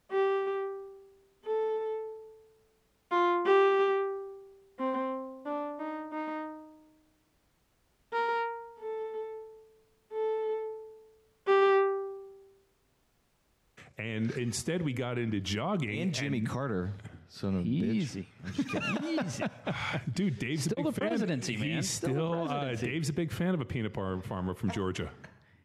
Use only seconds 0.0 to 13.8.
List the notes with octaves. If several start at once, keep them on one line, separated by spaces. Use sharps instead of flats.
G4
A4
F4
G4
C4
D4
D#4
D#4
A#4
A4
A4
G4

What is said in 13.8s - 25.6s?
and instead we got into jogging and Jimmy Carter, son of a bitch. Easy, easy. Dude, Dave's Still a big the fan. presidency, man. He's Still still, uh. Dave's a big fan of a peanut bar farmer from Georgia.